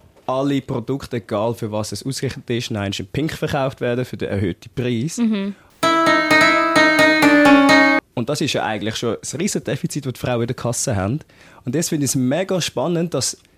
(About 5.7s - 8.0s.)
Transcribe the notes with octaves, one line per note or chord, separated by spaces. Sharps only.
E4
D#4
D#4
E4
D#4
D#4
D4
C#4
D#4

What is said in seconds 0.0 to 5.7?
alle Produkte, egal für was es ausgerichtet ist, nein, in Pink verkauft werden für den erhöhten Preis. Mhm.